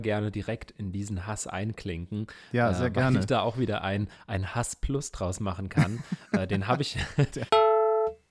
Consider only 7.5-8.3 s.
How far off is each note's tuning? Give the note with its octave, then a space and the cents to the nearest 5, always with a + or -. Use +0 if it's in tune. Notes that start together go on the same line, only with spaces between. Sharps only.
A4 -10 E5 +35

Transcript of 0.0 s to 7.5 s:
gerne direkt in diesen Hass einklinken. Ja, sehr äh, gerne. Weil ich da auch wieder ein, ein Hass Plus draus machen kann. äh, den habe ich. der